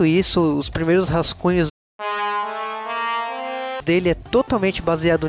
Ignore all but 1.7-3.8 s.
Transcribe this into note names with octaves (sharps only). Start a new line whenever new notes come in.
G#3
A3
A#3
C4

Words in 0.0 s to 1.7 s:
isso, os primeiros rascunhos